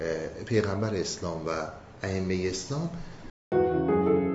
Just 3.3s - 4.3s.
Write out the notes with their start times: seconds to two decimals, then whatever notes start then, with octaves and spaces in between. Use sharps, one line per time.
3.52 E2 F#4
3.70 C#3 E3
3.88 F#2 G#4
4.06 C#3 E3 A4